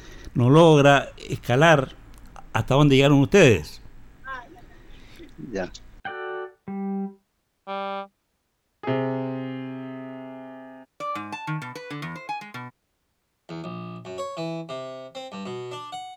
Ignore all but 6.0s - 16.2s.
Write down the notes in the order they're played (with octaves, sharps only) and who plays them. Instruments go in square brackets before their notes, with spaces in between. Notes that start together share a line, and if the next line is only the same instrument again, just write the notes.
[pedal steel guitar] F#4 A4 D5 F#5 G5
G3
[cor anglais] G3
[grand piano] C3 G#4
[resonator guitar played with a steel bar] D5
G#2
A5
D#3
B2
B4
D3
E2
C5
G#5
G#3
B2
[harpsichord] E2
A#1
F#2
C#5
E3
C3
C4
G2
B2
D4
F#5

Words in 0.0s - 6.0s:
no logra escalar hasta donde llegaron ustedes. Ya.